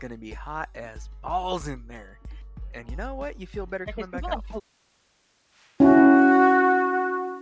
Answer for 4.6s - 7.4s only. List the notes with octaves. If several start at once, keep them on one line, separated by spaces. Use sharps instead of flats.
C#4 E4 F#4